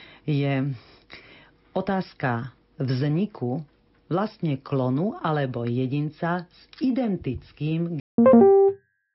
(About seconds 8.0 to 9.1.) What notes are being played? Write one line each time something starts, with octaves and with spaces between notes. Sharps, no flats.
A#3
C5
A#3
G4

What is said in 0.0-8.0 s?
je otázka vzniku vlastne klonu alebo jedinca s identickým